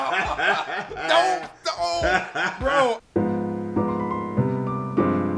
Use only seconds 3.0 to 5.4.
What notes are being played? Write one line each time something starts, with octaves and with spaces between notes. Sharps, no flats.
G#2 F3 B3
G#2 F3 B3 D6
C6
B5
C6
C3 G3 B3
D6
G2 F3 G#3 C4 D6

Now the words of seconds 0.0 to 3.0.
don't, don't, bro.